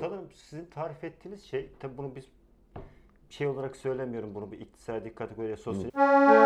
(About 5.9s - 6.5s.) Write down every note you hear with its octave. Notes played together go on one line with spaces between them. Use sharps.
C#4
A3